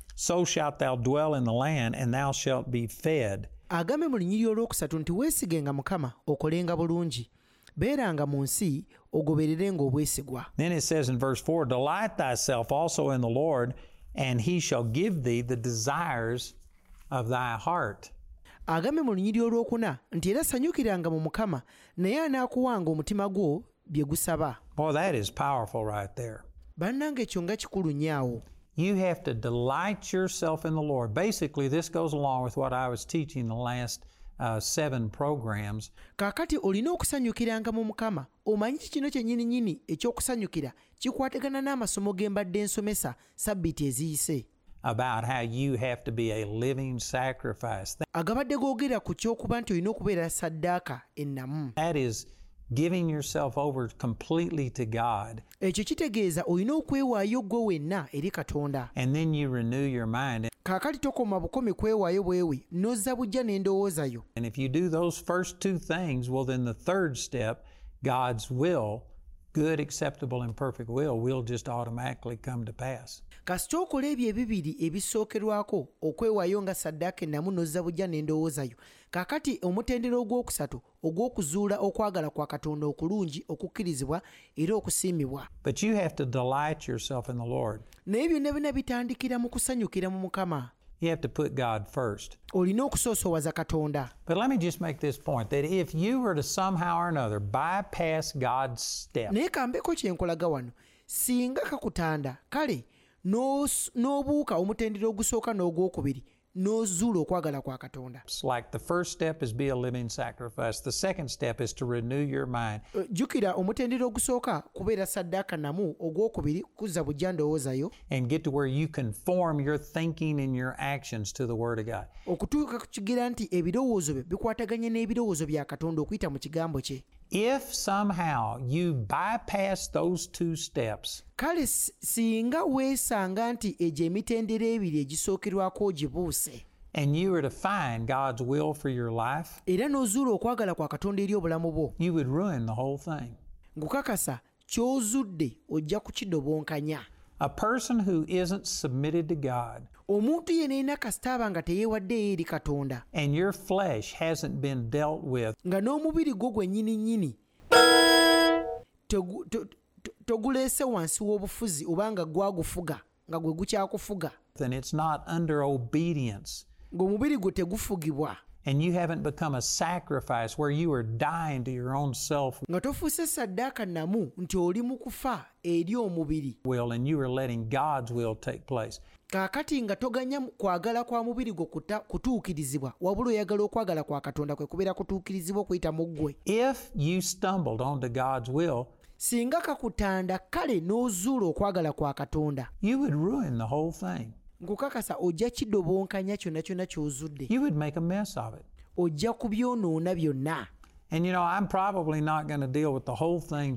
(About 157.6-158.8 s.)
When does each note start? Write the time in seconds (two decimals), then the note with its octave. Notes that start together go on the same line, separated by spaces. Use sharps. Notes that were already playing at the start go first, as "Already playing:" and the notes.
157.72 E4 A#4 B4 E5 F#5 E6 G#6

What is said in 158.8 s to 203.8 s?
tegu- to- to- toguleese wansi w'obufuzi oba nga gwagufuga nga gwe gukyakufuga. Then it's not under obedience. ng'omubiri gwo tegufugibwa And you haven't become a sacrifice where you are dying to your own self nga tofuuse saddaaka namu nti oli mu kufa eri omubiri will and you are letting God's will take place. kaakati nga toganya kwagala kwa mubiri gwo kutuukirizibwa wabula oyagala okwagala kwa katonda kwe kubeera kutuukirizibwa okuyita mu ggwe If you stumbled onto God's will, singa kakutanda kale n'ozuula okwagala kwa katonda you would ruin the whole thing. Nkukakasa ojja kidobonkanya kyonna kyonna ky'ozudde You would make a mess of it. ojja kubyonoona byonna And you know, I'm probably not going to deal with the whole thing.